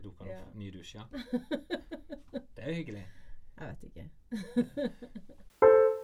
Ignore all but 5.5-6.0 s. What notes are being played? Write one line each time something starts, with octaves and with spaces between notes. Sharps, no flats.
A4 C5